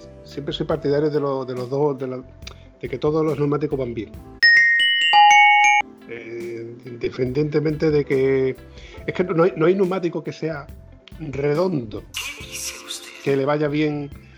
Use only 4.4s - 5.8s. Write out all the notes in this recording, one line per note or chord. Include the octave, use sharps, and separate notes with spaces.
A#6
C7
F#7
F7
G#5
C#7
D7